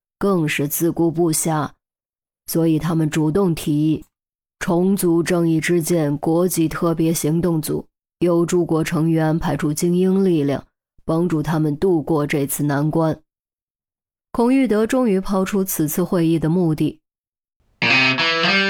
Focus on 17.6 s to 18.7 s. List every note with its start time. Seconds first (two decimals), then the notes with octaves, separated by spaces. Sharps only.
17.83 A#2
17.90 C3
18.19 E3
18.43 F3
18.48 G3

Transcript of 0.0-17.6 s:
更是自顾不暇。所以他们主动提议重组正义之剑国际特别行动组，由诸国成员派出精英力量，帮助他们度过这次难关。孔玉德终于抛出此次会议的目的。